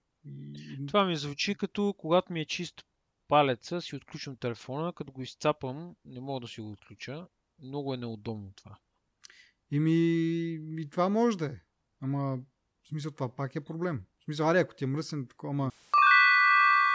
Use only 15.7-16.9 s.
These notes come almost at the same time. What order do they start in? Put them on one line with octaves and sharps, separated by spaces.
D6 C#6 G6 F#6 B6